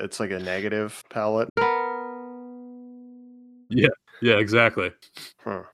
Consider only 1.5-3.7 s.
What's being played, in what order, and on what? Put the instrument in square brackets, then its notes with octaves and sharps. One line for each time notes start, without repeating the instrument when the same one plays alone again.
[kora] B3 A#4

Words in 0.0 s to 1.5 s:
It's like a negative palette.